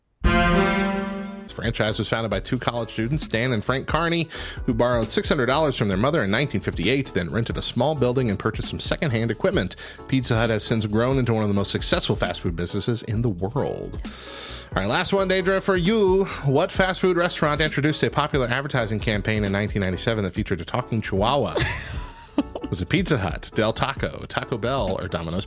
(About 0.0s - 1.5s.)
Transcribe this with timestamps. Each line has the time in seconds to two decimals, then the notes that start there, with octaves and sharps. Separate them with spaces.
0.24 F3 A3
0.54 G3